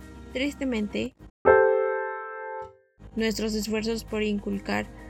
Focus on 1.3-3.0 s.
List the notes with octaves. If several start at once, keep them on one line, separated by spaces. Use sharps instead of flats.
G4 A4 C5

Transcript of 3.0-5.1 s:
nuestros esfuerzos por inculcar